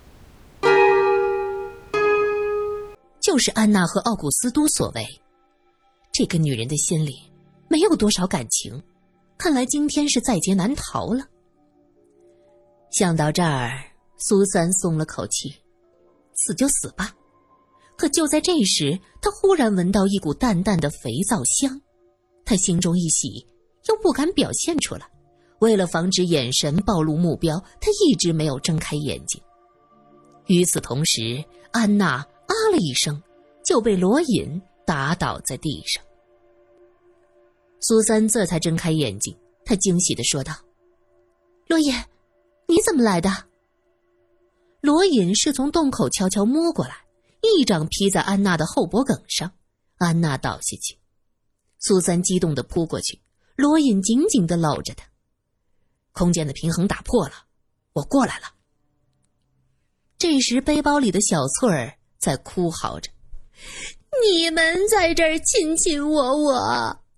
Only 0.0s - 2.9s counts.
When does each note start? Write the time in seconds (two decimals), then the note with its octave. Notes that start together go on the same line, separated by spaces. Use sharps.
0.63 G4 A#4 G#5
1.94 G#4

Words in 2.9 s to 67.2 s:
就是安娜和奥古斯都所为。这个女人的心里没有多少感情，看来今天是在劫难逃了。想到这儿，苏三松了口气，死就死吧。可就在这时，他忽然闻到一股淡淡的肥皂香，他心中一喜，又不敢表现出来。为了防止眼神暴露目标，他一直没有睁开眼睛。与此同时，安娜啊了一声，就被罗隐打倒在地上。苏三这才睁开眼睛，他惊喜的说道：“罗隐。”你怎么来的？罗隐是从洞口悄悄摸过来，一掌劈在安娜的后脖梗上，安娜倒下去。苏三激动的扑过去，罗隐紧紧的搂着她。空间的平衡打破了，我过来了。这时，背包里的小翠儿在哭嚎着：“你们在这儿卿卿我我，